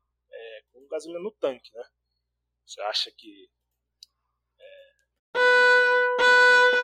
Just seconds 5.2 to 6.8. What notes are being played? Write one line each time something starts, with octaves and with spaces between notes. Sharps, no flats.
B4
B4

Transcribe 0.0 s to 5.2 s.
é, com gasolina no tanque, né? Você acha que é,